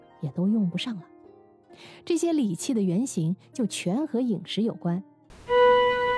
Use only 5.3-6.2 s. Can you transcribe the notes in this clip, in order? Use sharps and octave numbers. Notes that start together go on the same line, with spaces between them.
B4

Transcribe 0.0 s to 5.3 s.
也都用不上了。这些礼器的原型就全和饮食有关，